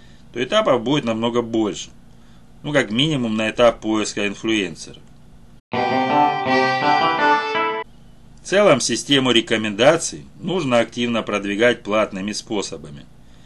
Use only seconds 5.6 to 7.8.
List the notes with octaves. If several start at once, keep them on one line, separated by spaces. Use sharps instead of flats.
B2 G4
C3
D3
C3 G4
D3 G4
E3
D4 A4
E4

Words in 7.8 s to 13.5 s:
В целом, систему рекомендаций нужно активно продвигать платными способами.